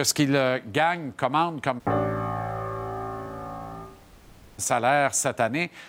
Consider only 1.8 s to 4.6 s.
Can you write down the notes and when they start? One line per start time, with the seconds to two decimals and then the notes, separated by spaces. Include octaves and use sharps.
1.87 A1 D4